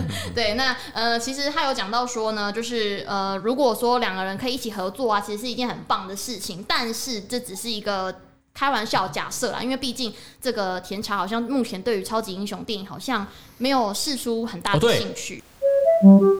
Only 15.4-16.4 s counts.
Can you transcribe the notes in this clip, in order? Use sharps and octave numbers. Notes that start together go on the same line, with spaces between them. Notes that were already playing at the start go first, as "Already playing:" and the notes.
C#5
E5
G3
G4